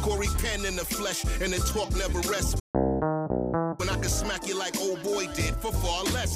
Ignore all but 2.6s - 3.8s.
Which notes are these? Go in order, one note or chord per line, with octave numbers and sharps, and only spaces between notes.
C2
D#3
B1
E3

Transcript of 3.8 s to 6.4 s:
When I can smack you like old boy did for far less.